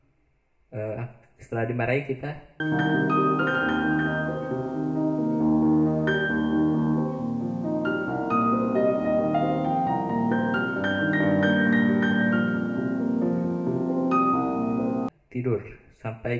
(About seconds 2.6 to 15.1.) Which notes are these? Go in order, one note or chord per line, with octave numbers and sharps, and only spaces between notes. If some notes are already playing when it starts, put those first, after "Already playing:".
Already playing: D#3 G6
C2
G6
C3
D#6
G3
C4 F6
G6
F6
D#2
G6
D#3
G6
D#4
C4
C3
D#3
D#4
A#3
D#2
D#3
D#4
G3 G6
D#2
D#3
D#2
C4
A#2
F3
D#4
G3 F6
C2
A#2 D#6
C4
G3 D#5
D#2
D#5
D#3
F5
C4
F3 G5
C2 A#5
A#2 A#5
C4 G6
G3 F6
G2
G6
D#3
A#6
G2
A#3 G6
A#2
A#6
G3
G6
A#2
F3 F6
F2
C3
A#3
F3
F2
C3
C4
G3 D#6
C2
A#2
C4